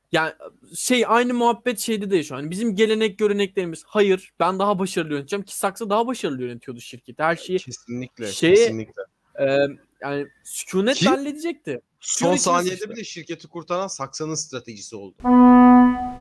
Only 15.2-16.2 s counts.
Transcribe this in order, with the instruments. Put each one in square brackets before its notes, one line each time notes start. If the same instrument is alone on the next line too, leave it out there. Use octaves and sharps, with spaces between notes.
[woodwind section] B3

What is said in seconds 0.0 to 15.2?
Yani şey aynı muhabbet şeyde de yaşıyor. Hani bizim gelenek göreneklerimiz hayır ben daha başarılı yöneteceğim ki Saksa daha başarılı yönetiyordu şirketi. Her şeyi Kesinlikle. Şeye- kesinlikle. ee, yani sükunet Ki- halledecekti. Son saniyede işte. bile şirketi kurtaran Saksa'nın stratejisi oldu.